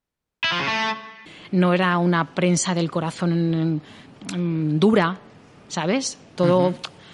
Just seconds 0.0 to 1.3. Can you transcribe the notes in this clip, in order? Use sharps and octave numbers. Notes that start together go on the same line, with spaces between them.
E4
F3
C#3
A3